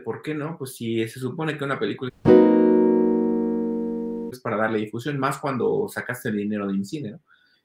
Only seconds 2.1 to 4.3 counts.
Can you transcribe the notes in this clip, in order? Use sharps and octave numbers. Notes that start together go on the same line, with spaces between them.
F#3 A#3 C4 D#4 F#4 B4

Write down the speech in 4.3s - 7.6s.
es para darle difusión, más cuando sacaste el dinero de cine, ¿no?